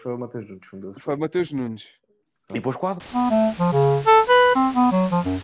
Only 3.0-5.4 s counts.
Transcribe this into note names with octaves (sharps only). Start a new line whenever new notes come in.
B3
A3
F3
C#3
A4
B4
C4
B3
F#3
F3
F#2